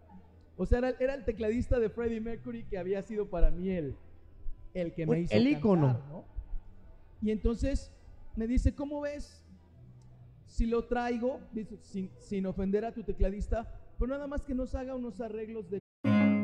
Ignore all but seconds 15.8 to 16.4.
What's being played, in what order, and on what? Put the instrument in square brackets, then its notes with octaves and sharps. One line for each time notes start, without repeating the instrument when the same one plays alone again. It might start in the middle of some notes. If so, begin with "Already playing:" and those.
[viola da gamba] G#2 G#3 [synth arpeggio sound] C#4
[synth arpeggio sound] C#4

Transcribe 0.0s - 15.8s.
O sea, era, era el tecladista de Freddie Mercury que había sido para mí el, el que me hizo el ícono. ¿no? Y entonces me dice, ¿cómo ves si lo traigo, sin, sin, ofender a tu tecladista, pero nada más que nos haga unos arreglos de